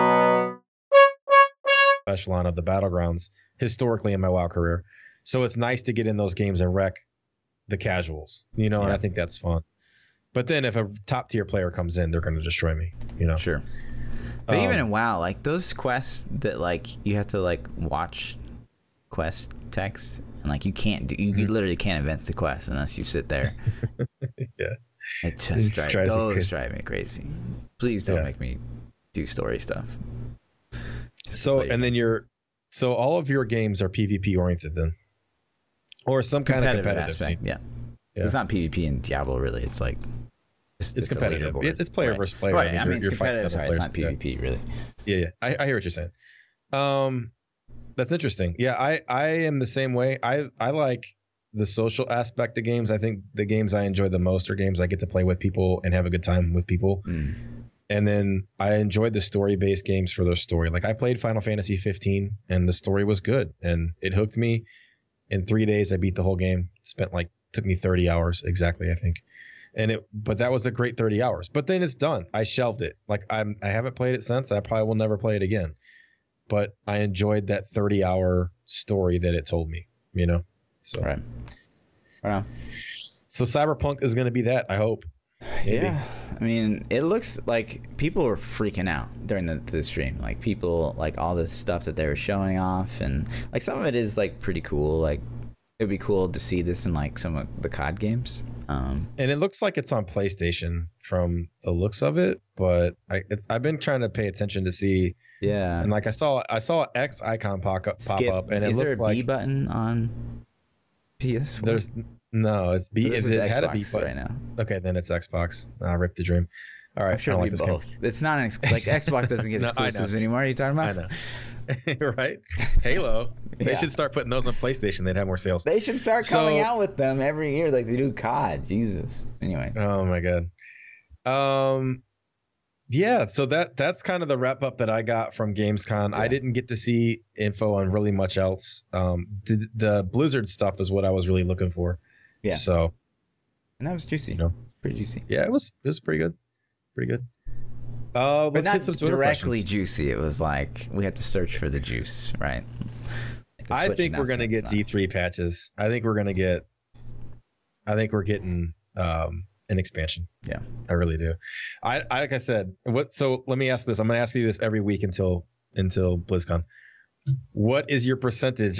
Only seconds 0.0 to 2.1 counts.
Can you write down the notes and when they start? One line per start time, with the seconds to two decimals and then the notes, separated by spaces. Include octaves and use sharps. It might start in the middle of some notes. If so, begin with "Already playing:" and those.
Already playing: B2 F#3 B3
0.93 C#5
1.30 C#5
1.67 C#5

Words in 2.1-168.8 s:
echelon of the battlegrounds historically in my WoW career. So it's nice to get in those games and wreck the casuals, you know, and I think that's fun. But then if a top tier player comes in, they're going to destroy me. You know. Sure. But Um, even in WoW, like those quests that like you have to like watch quest text and like you can't do you, you Mm-hmm. literally can't advance the quest unless you sit there. Yeah. It It just drives, drives you those crazy. drive me crazy. Please don't Yeah. make me do story stuff. Just So and then you're so all of your games are PvP oriented then, or some kind of competitive aspect. scene. Yeah. Yeah. It's not PvP in Diablo really. It's like It's a competitive. it's player versus player. Right. I mean, I mean, it's competitive. Sorry, it's not. PvP really. Yeah, yeah. I, I hear what you're saying. Um, that's interesting. Yeah, I I am the same way. I I like the social aspect of games. I think the games I enjoy the most are games I get to play with people and have a good time with people. Mm. And then I enjoyed the story based games for their story. Like I played Final Fantasy 15 and the story was good and it hooked me. In three days, I beat the whole game. Spent like took me 30 hours exactly, I think. And it, but that was a great 30 hours. But then it's done. I shelved it. Like I'm, I haven't played it since. I probably will never play it again. But I enjoyed that 30 hour story that it told me. You know. So Right. Right. so Cyberpunk is going to be that. I hope. Maybe. Yeah, I mean, it looks like people were freaking out during the, the stream. Like people, like all this stuff that they were showing off, and like some of it is like pretty cool. Like it'd be cool to see this in like some of the COD games. Um, and it looks like it's on PlayStation from the looks of it. But I, it's, I've been trying to pay attention to see, yeah. and like I saw, I saw X icon pop up, pop Skip, up, and it is there a B like button on PS4? there's no, it's B. So it, is it had a B button. right now. Okay, then it's Xbox. I ripped the dream. All right, I'm sure it'll like be this game. both. It's not an ex- like Xbox doesn't get No, exclusives anymore. Are you talking about? I know. right? Halo. They Yeah. should start putting those on PlayStation. They'd have more sales. They should start So- coming out with them every year, like they do COD. Jesus. Anyway, Oh my god. Um yeah, so that that's kind of the wrap up that I got from Gamescom. I didn't get to see info on really much else. Um the, the Blizzard stuff is what I was really looking for. Yeah. So, and that was juicy. No. Pretty juicy. yeah, it was it was pretty good. Pretty good. Uh but not directly juicy. It was like we had to search for the juice, right? I think we're going to get D3 patches. I think we're going to get I think we're getting um an expansion. Yeah. I really do. I, I like I said, what so let me ask this. I'm gonna ask you this every week until until BlizzCon. What is your percentage